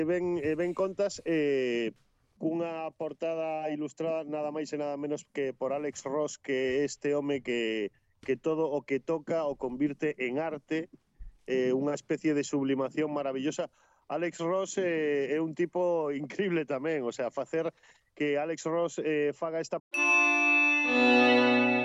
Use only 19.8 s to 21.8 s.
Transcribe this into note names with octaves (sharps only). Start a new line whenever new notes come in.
D4 F4 E7
B2 B3 C#4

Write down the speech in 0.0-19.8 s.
e ben e ben contas eh cunha portada ilustrada nada máis e nada menos que por Alex Ross que este home que que todo o que toca o convirte en arte eh, unha especie de sublimación maravillosa. Alex Ross eh, é un tipo increíble tamén, o sea, facer que Alex Ross eh, faga esta